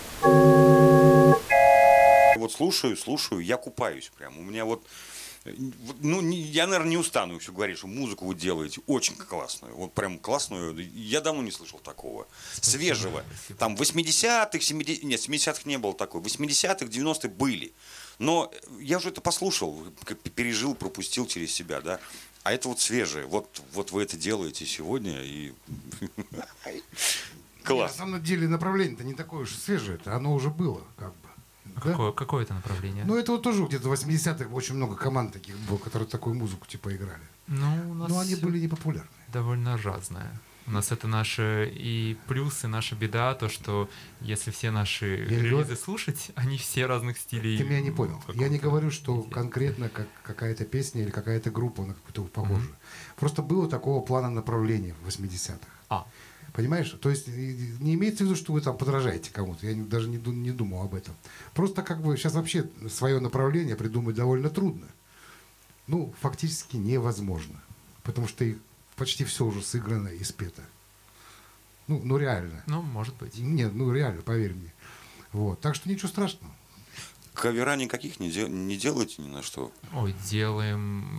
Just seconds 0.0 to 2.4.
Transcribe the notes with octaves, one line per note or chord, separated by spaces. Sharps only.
D3 D#3 C4 F#4 C#5
C#5 E5 F5 G#5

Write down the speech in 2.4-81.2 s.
вот слушаю, слушаю, я купаюсь прям. У меня вот, э, ну, я, наверное, не устану все говорить, что музыку вы делаете очень классную, вот прям классную. Я давно не слышал такого. Свежего. Там 80-х, 70 нет, 70-х не было такой. 80-х, 90-х были. Но я уже это послушал, пережил, пропустил через себя, да. А это вот свежее. Вот, вот вы это делаете сегодня и На класс. самом деле направление-то не такое уж свежее, это оно уже было, как бы. Да? Какое, какое это направление? Ну, это вот тоже где-то в 80-х очень много команд таких было, которые такую музыку типа играли. Ну, у нас Но они были непопулярны. довольно разное. У нас это наши и плюсы, наша беда, то, что если все наши не релизы говорю- слушать, они все разных стилей. Ты меня не понял. Я не говорю, что виде. конкретно как какая-то песня или какая-то группа на какую-то похожа. Просто было такого плана направления в 80-х. А, Понимаешь? То есть не имеется в виду, что вы там подражаете кому-то. Я не- даже не, не думал об этом. Просто как бы сейчас вообще свое направление придумать довольно трудно. Ну, фактически невозможно. Потому что почти все уже сыграно и спето. Ну, ну реально. ну, может быть. Нет, ну реально, поверь мне. Вот. Так что ничего страшного. Кавера никаких не, дел- не делаете ни на что. Ой, делаем